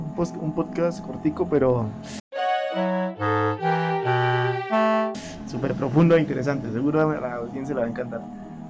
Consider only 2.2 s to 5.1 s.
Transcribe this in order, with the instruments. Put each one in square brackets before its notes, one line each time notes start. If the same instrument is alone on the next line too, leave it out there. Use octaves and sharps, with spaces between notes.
[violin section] C#5 D#5 F#5
[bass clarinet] F#3 [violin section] E4
[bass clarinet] G#2 [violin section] A4
[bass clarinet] E3 [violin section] G4 A#4
[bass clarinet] B2 [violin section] G4
[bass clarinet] A3